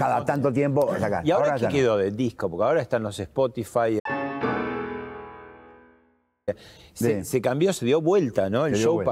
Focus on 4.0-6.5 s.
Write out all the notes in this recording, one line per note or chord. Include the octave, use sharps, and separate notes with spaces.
C#3 C#5 A5
B1 E2 B2 G#3 A4 D6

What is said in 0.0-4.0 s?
cada tanto tiempo. ¿Y ahora, qué ya no. quedó del disco? Porque ahora están los Spotify.